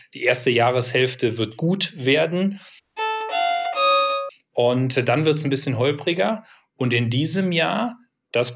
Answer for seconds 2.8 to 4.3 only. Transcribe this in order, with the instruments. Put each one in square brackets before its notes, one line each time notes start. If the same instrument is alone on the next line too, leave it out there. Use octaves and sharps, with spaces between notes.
[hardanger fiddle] A4
F5 F#5
C#5 D#6